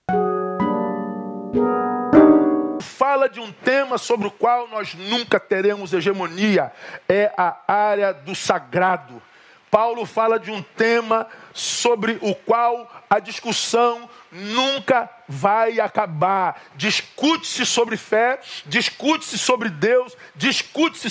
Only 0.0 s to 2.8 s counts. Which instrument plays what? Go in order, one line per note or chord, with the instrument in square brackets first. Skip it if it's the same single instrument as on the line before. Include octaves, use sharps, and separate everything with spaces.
[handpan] F#3 G#4 [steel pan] F#5
[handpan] G3 A#3 D4 [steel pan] B5
[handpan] B3 G#4 A#4
[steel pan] D4 D#4 G4 [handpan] C#5